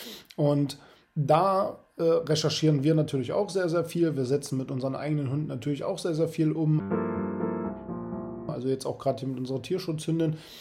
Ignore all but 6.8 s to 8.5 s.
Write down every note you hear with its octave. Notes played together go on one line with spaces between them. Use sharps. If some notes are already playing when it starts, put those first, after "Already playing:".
Already playing: G2
F3 A#3 E4 A4
G2
F3 A#3 E4 A4
C2
A#2 F3
C2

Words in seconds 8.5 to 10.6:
Also jetzt auch gerade mit unserer Tierschutzhündin,